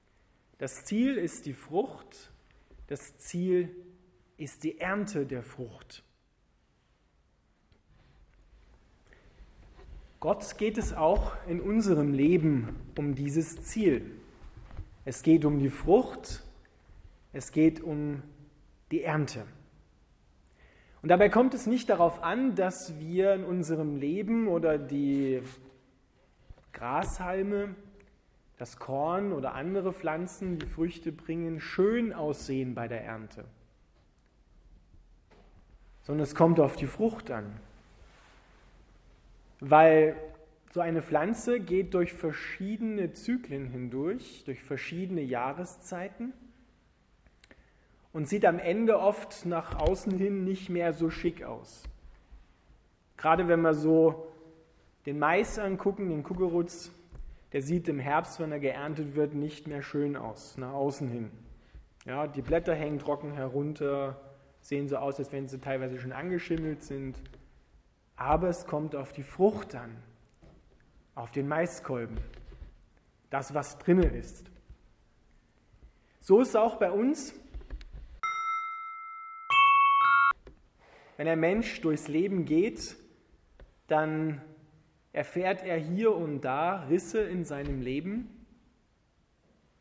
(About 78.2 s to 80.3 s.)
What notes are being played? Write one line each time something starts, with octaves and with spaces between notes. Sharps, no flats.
E6 C7
C#6 C#7 E7 G7
E6 F6